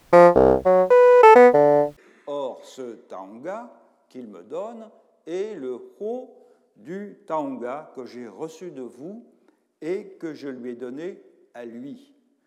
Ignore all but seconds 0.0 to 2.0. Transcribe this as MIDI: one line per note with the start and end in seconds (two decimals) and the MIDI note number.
0.13 0.28 53
0.35 0.54 36
0.65 0.83 54
0.90 1.18 71
1.23 1.35 69
1.35 1.48 59
1.54 1.83 50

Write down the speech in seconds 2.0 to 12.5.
Or, ce taonga qu'il me donne est le ho du taonga que j'ai reçu de vous et que je lui ai donné à lui.